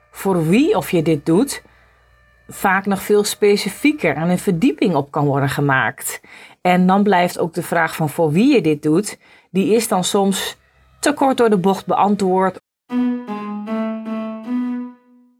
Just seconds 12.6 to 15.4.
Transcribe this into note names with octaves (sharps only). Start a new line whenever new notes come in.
B3
G#3
A3
A3
B3